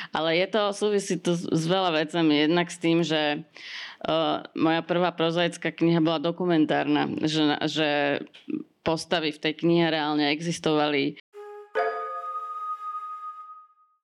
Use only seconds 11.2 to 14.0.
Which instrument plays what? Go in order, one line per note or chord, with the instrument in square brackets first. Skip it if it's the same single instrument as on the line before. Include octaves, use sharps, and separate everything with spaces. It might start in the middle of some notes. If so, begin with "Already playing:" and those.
[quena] G#4
[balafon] A4 C5 F5 [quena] D#6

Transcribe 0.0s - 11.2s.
Ale je to, súvisí to s veľa vecami. Jednak s tým, že uh, moja prvá prozaická kniha bola dokumentárna, že, že postavy v tej knihe reálne existovali.